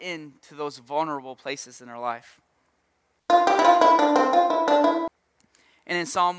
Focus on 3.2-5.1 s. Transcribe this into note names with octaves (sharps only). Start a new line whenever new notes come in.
F4
G4
E4
F4
E4
D4
C4
F4
E4
D4
E4